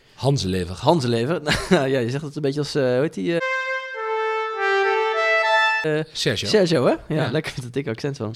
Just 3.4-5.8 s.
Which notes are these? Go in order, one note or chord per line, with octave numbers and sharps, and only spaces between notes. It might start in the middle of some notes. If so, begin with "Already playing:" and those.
Already playing: C5
A4
G4
A4
E5
A5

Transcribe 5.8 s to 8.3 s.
eh, Sergio. Sergio, hè? Ja, Ja. lekker met dat dikke accent van.